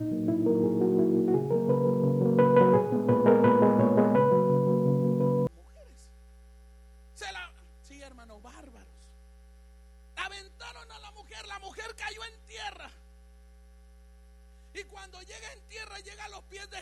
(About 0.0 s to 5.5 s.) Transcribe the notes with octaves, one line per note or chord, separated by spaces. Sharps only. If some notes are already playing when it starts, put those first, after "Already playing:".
Already playing: A#2 D#4
F#3 A#3
A#2 E4
F#3 A#3 A#4
A#2 G#4
F#3 A#3 F#4
A#2 E4
F#3 A#3
F#4
C#3 G#4
F#3 A#3 A#4
C#3 B4
F#3 A#3
C#3
F#3 A#3
C#3 B4
F#3 A#3 B4
A#2 G#4
G#3 B3
A#2 B4
G#3 B3 A#4
A#2 B4
G#3 B3
A#2 C#5
G#3 B3
C#3 B4
F#3 A#3
C#3
F#3 A#3
C#3
F#3 A#3
C#3 B4